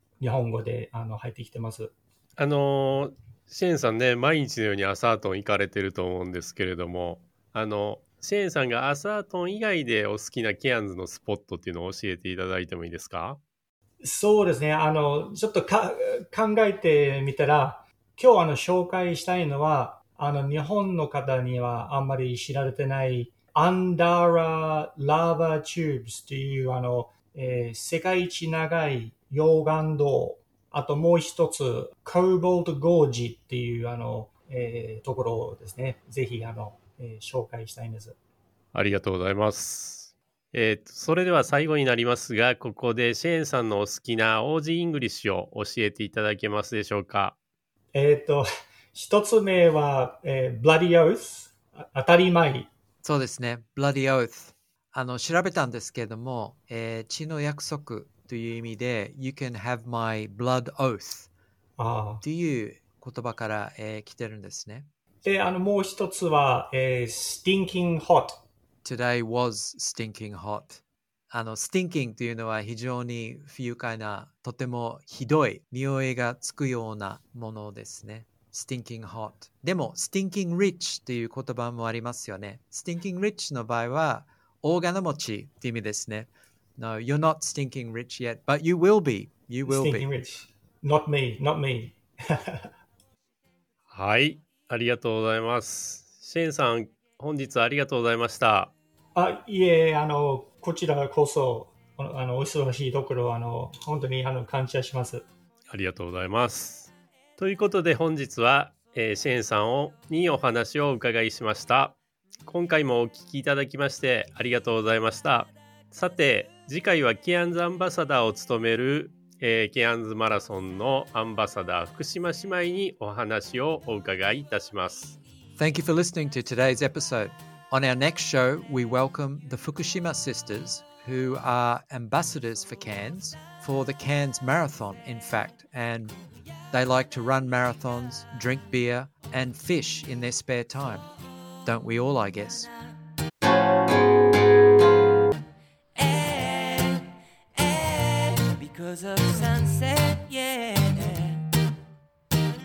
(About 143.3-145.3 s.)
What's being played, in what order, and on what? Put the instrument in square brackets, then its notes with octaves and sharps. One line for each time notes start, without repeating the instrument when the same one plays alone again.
[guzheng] A2 F3 A3 C#4 F#4
G#2 G#3 B3
G#2 G#3 B3
F3 B3 F4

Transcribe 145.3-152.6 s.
Eh, eh, because of sunset, yeah.